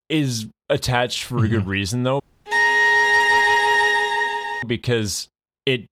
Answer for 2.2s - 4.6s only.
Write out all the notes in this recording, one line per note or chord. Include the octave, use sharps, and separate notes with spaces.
G#4 A#5